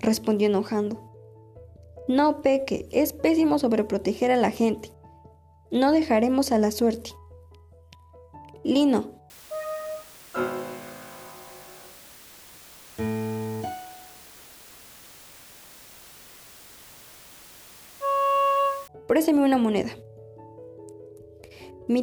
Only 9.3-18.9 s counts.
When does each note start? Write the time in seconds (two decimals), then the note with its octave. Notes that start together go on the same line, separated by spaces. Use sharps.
9.51 D#5
10.34 G#1 B2 B3 C5 E6 F6
12.98 A2
13.64 F#5
18.03 C#5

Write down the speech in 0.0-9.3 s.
respondió enojando. No, Peque, es pésimo sobreproteger a la gente. No dejaremos a la suerte. Lino,